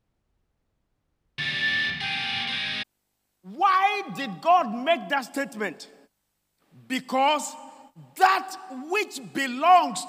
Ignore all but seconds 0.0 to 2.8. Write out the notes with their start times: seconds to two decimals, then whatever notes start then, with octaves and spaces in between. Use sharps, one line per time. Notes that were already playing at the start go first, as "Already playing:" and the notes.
1.39 D#2 G3 A6
2.01 A#3 G#4 G5
2.48 G#3 C4